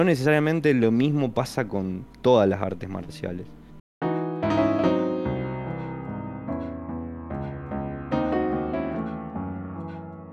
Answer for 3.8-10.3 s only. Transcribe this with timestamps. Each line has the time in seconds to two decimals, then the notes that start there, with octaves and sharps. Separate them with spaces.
4.02 E3 D#4 F#4
4.43 G#2 E4
4.50 D#4
4.57 C#4 E4
4.79 E4
4.84 F#3 C4 D#4
5.25 C2
5.66 E3
6.07 G#2
6.48 E2 C#4 E4
6.89 E2
7.30 C#2
7.71 C#2
8.11 D#2 C4 D#4
8.32 D#4 F#4
8.52 D#2
8.73 C#4 E4
8.93 E3 A3 C#4
9.35 F#2
9.76 E3